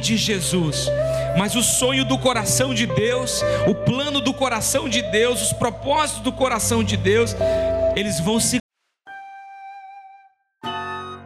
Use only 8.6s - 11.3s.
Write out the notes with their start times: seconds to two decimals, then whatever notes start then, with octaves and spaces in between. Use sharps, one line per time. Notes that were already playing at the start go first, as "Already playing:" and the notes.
9.07 G5 G6
10.64 F#1 F#4 F5 A5 D#6 F#7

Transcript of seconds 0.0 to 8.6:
de Jesus. Mas o sonho do coração de Deus, o plano do coração de Deus, os propósitos do coração de Deus, eles vão se